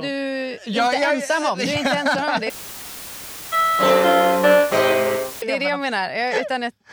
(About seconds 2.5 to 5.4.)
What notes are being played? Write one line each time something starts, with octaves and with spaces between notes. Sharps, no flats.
E5
F#2 C4 A4
F4
D4
G#2 C3 G4 D#5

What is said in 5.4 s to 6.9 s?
Det är det jag menar. Jag- Utan att,